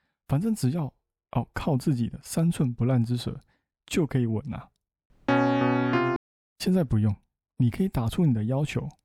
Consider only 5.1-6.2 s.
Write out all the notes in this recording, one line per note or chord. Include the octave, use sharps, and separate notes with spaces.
B2 C#4
B2
C3 F4